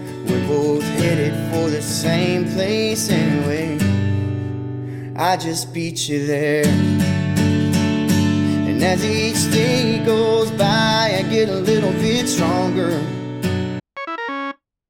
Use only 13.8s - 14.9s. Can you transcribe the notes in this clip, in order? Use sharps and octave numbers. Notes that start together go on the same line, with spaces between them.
C#5
E4
A#4
C#4